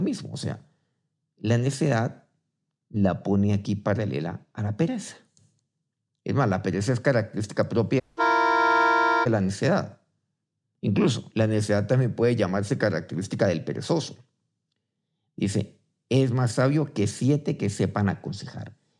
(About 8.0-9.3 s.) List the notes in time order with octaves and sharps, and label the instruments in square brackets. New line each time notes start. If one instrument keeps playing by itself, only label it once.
[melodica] E4 F4 A#4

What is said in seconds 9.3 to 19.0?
de la necedad. Incluso la necedad también puede llamarse característica del perezoso. Dice, es más sabio que siete que sepan aconsejar.